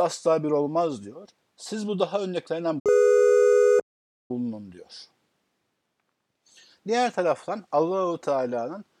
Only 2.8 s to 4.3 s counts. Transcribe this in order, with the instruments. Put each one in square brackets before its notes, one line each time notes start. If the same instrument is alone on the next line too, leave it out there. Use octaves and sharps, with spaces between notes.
[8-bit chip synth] G#4 B4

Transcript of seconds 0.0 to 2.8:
asla bir olmaz diyor. Siz bu daha öndekilerinden